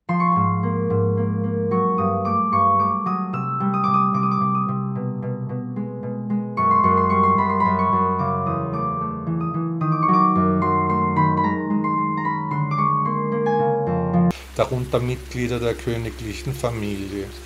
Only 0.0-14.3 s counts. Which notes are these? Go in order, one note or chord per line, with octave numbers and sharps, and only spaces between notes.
F3 C6
C#6
G#2 C6
A#3
G#2
A#3
A#3
F#3 C#6
G2 D#6
A3 D6
G2 C#6
A3 D6
F#3 D#6
C3 E6
G3
D#6
C3 D6
D#6
C3 D6
D#6
D6
C3
D#6
C3
B2
B2
B2
G#3
B2
G#3
F#2 C#6
C6
F#2 C#6
C6
G3 C#6
C6
F#2 B5
C6
F#2 B5
C#6
F#2
C#3 D6
E2 D#6
A3 D6
A3
E3
D#6
E3
D#3 D#6
D6
C#6
F#3
D6
F#2
F#3 C6
A3 C6
D#3 B5
B5
G#3 A#5
G#3
C6
G#3
A#5
C#4 B5
D3 C6
D6
G#3 C#6
A#3 C6
A#3
G#5
C#3
F2
F3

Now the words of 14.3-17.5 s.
darunter Mitglieder der königlichen Familie,